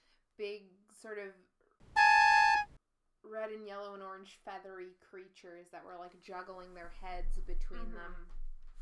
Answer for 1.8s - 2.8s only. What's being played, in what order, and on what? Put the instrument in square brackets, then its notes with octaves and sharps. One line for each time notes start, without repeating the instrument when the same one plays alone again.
[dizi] G#5 [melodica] A5